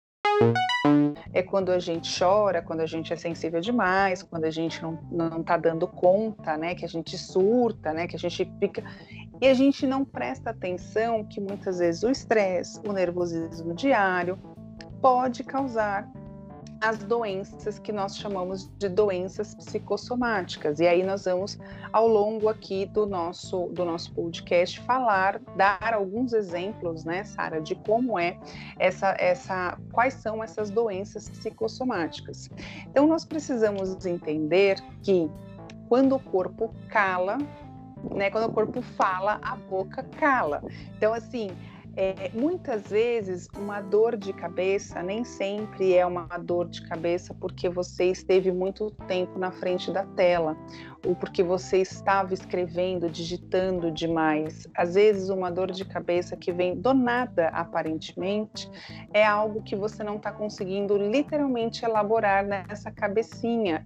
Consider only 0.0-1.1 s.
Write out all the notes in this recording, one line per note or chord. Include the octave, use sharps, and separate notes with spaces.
G#4
A#2
F#5
B5
D3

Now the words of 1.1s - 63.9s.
é quando a gente chora, quando a gente é sensível demais, quando a gente não está dando conta, né? que a gente surta, né? que a gente fica. E a gente não presta atenção que muitas vezes o estresse, o nervosismo diário pode causar as doenças que nós chamamos de doenças psicossomáticas. E aí nós vamos, ao longo aqui do nosso, do nosso podcast, falar, dar alguns exemplos, né, Sara, de como é essa, essa, quais são essas doenças psicossomáticas. Então nós precisamos entender que quando o corpo cala, né, quando o corpo fala, a boca cala. Então, assim, é, muitas vezes, uma dor de cabeça nem sempre é uma dor de cabeça porque você esteve muito tempo na frente da tela ou porque você estava escrevendo, digitando demais. Às vezes, uma dor de cabeça que vem do nada, aparentemente, é algo que você não está conseguindo literalmente elaborar nessa cabecinha.